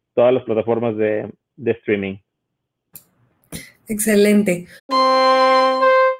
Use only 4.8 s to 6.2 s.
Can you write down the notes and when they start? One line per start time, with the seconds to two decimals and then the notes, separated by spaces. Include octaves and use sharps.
4.91 C4 C6
5.81 C5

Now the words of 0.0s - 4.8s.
todas las plataformas de, streaming. Excelente.